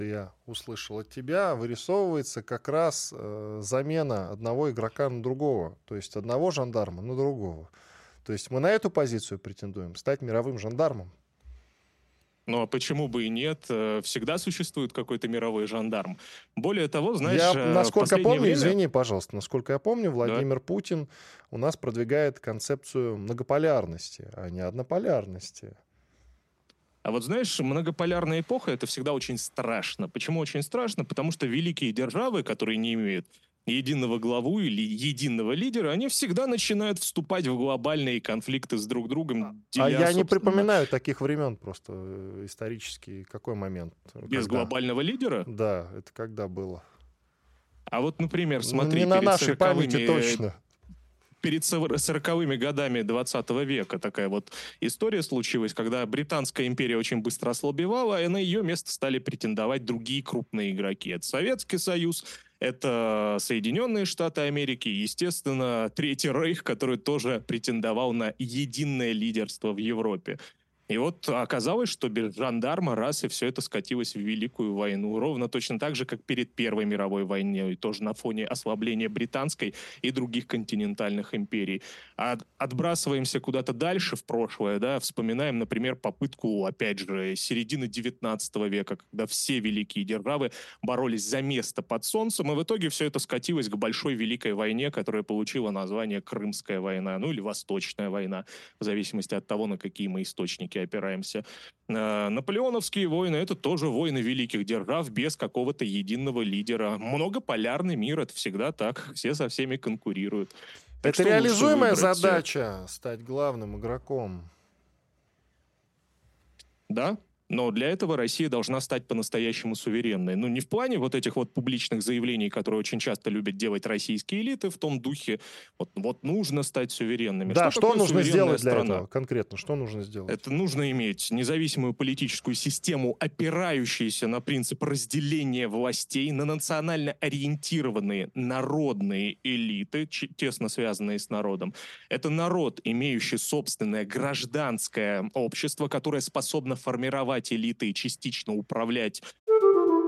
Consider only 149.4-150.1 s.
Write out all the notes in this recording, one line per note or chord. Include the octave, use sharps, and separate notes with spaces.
A4
G4
F4
E4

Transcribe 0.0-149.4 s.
я услышал от тебя, вырисовывается как раз э, замена одного игрока на другого, то есть одного жандарма на другого. То есть мы на эту позицию претендуем, стать мировым жандармом. Ну а почему бы и нет? Э, всегда существует какой-то мировой жандарм. Более того, знаешь... Я, э, насколько помню, время... извини, пожалуйста, насколько я помню, Владимир да. Путин у нас продвигает концепцию многополярности, а не однополярности. А вот знаешь, многополярная эпоха это всегда очень страшно. Почему очень страшно? Потому что великие державы, которые не имеют единого главу или единого лидера, они всегда начинают вступать в глобальные конфликты с друг другом. Деля, а я не припоминаю таких времен просто э, исторически. Какой момент? Без когда? глобального лидера? Да, это когда было? А вот, например, смотри... Не на нашей памяти точно перед 40-ми годами 20 века такая вот история случилась, когда Британская империя очень быстро ослабевала, и на ее место стали претендовать другие крупные игроки. Это Советский Союз, это Соединенные Штаты Америки, естественно, Третий Рейх, который тоже претендовал на единое лидерство в Европе. И вот оказалось, что без жандарма раз и все это скатилось в Великую войну. Ровно точно так же, как перед Первой мировой войной, тоже на фоне ослабления британской и других континентальных империй. А отбрасываемся куда-то дальше в прошлое, да, вспоминаем, например, попытку, опять же, середины 19 века, когда все великие державы боролись за место под солнцем, и в итоге все это скатилось к большой Великой войне, которая получила название Крымская война, ну или Восточная война, в зависимости от того, на какие мы источники все-таки опираемся. Э, наполеоновские войны— это тоже войны великих держав без какого-то единого лидера. Многополярный мир— это всегда так. Все со всеми конкурируют. Так это реализуемая задача— стать главным игроком. Да, но для этого Россия должна стать по-настоящему суверенной. Ну, не в плане вот этих вот публичных заявлений, которые очень часто любят делать российские элиты, в том духе, вот, вот нужно стать суверенными. Да, что, что нужно сделать для страна? этого конкретно? Что нужно сделать? Это нужно иметь независимую политическую систему, опирающуюся на принцип разделения властей, на национально ориентированные народные элиты, тесно связанные с народом. Это народ, имеющий собственное гражданское общество, которое способно формировать создавать элиты частично управлять